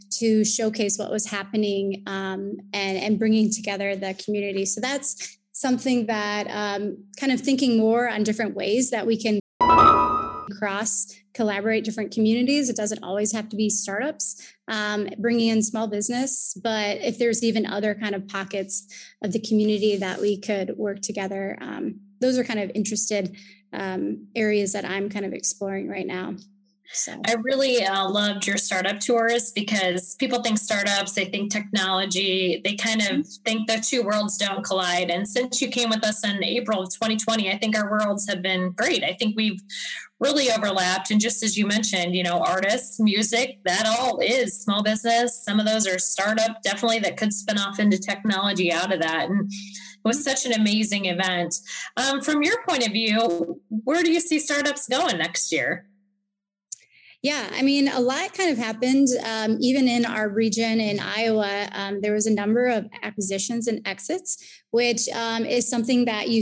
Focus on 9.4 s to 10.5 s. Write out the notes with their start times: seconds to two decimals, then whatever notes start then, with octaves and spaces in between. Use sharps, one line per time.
9.61 B5
9.69 E6
9.78 D#6